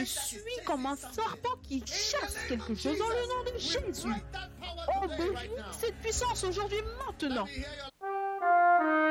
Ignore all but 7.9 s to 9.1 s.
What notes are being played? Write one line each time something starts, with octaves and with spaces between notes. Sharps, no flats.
G4
F4
D#4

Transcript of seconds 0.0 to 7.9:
suit comme un serpent qui chasse quelque chose dans le nom de Jésus. Oh, cette puissance aujourd'hui, maintenant.